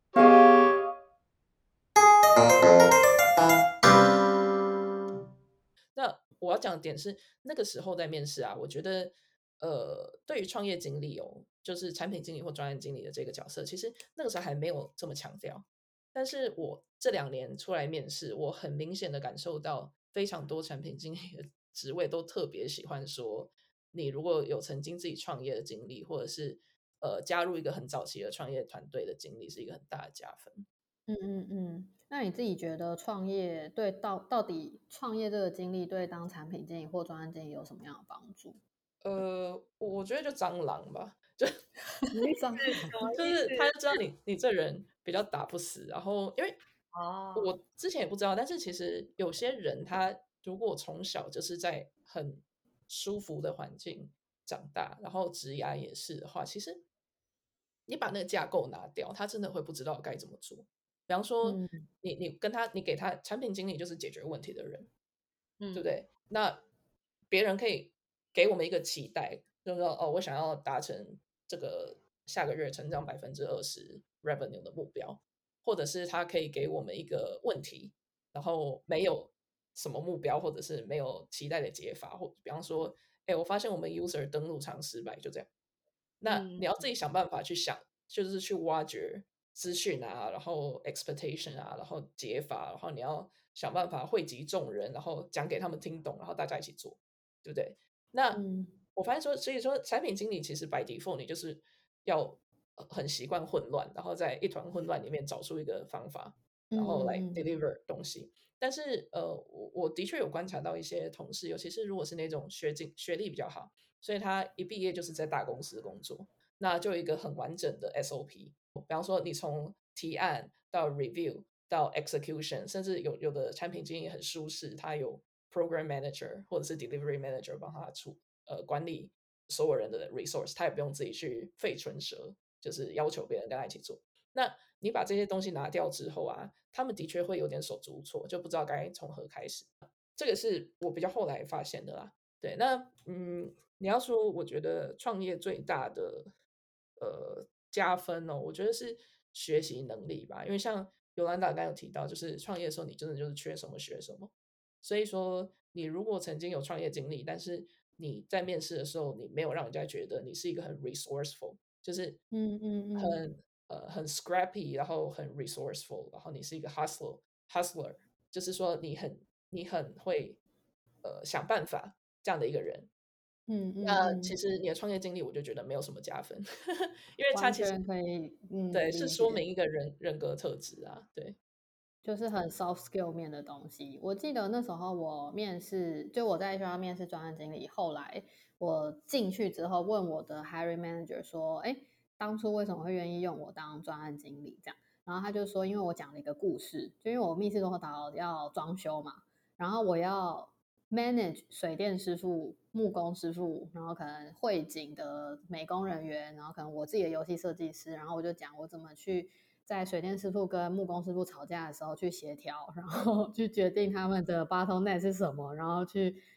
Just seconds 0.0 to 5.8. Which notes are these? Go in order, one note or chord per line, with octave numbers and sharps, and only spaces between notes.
B3 G4 G#4 C#5 D#5 F5
G#4
D#5
A#2
C5
F2
A#4
C5
D5
F5
E3
F5
G3 C4 C#4 F4 G4 B4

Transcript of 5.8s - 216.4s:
那我要讲的点是，那个时候在面试啊，我觉得，呃，对于创业经理哦，就是产品经理或专案经理的这个角色，其实那个时候还没有这么强调。但是我这两年出来面试，我很明显的感受到，非常多产品经理的职位都特别喜欢说，你如果有曾经自己创业的经历，或者是呃加入一个很早期的创业团队的经历，是一个很大的加分。嗯嗯嗯，那你自己觉得创业对到到底创业这个经历对当产品经理或专案经理有什么样的帮助？呃，我觉得就蟑螂吧，就蟑螂， 就是他就知道你你这人比较打不死，然后因为哦，我之前也不知道，但是其实有些人他如果从小就是在很舒服的环境长大，然后职涯也是的话，其实你把那个架构拿掉，他真的会不知道该怎么做。比方说，嗯、你你跟他，你给他产品经理就是解决问题的人，嗯，对不对？那别人可以给我们一个期待，就是说，哦，我想要达成这个 下个月成长百分之二十 revenue 的目标，或者是他可以给我们一个问题，然后没有什么目标，或者是没有期待的解法，或比方说，哎，我发现我们 user 登录常失败，就这样。那你要自己想办法去想，就是去挖掘。资讯啊，然后 expectation 啊，然后解法，然后你要想办法汇集众人，然后讲给他们听懂，然后大家一起做，对不对？那、嗯、我发现说，所以说产品经理其实 by default 你就是 要很习惯混乱，然后在一团混乱里面找出一个方法，然后来 deliver 东西。嗯、但是呃，我我的确有观察到一些同事，尤其是如果是那种学经学历比较好，所以他一毕业就是在大公司工作，那就有一个很完整的 SOP。比方说，你从提案到 review 到 execution，甚至有有的产品经理很舒适，他有 program manager 或者是 delivery manager 帮他处呃管理 所有人的 resource，他也不用自己去费唇舌，就是要求别人跟他一起做。那你把这些东西拿掉之后啊，他们的确会有点手足无措，就不知道该从何开始。这个是我比较后来发现的啦。对，那嗯，你要说，我觉得创业最大的呃。加分哦，我觉得是学习能力吧，因为像尤兰达刚刚有提到，就是创业的时候你真的就是缺什么学什么。所以说，你如果曾经有创业经历，但是 你在面试的时候你没有让人家觉得你是一个很 resourceful，就是嗯嗯很嗯。呃很 scrappy，然后很 resourceful，然后你是一个 hustler hustler，就是说你很你很会呃想办法这样的一个人。嗯，那其实你的创业经历，我就觉得没有什么加分，因为它其实可以，嗯，对，是说明一个人人格特质啊，对，就是很 soft skill 面的东西。我记得那时候我面试，就我在学校面试专案经理，后来 我进去之后问我的 hiring manager 说，哎，当初为什么会愿意用我当专案经理？这样，然后他就说，因为我讲了一个故事，就因为我密室中岛要装修嘛，然后我要 manage 水电师傅。木工师傅，然后可能汇景的美工人员，然后可能我自己的游戏设计师，然后我就讲我怎么去 在水电师傅跟木工师傅吵架的时候去协调，然后去决定他们的 bottleneck 是什么，然后去